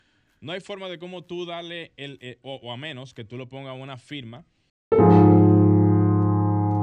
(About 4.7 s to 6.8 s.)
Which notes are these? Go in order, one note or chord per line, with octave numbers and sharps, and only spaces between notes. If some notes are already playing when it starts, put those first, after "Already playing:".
A4
G#2 F3 G#4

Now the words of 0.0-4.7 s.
No hay forma de cómo tú darle, el, eh, o, o a menos que tú lo pongas a una firma